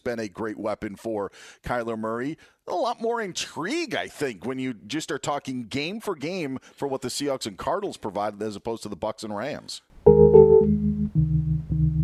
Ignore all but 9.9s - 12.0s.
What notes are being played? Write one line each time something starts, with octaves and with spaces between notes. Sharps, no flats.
D#2 D#3 G#3 G#4 A#4
G4 A4
D#2 D#3 G#3
C#2 C3 D#3
C#2 C3 D#3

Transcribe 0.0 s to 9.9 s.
been a great weapon for Kyler Murray. A lot more intrigue, I think, when you just are talking game for game for what the Seahawks and Cardinals provided as opposed to the Bucks and Rams.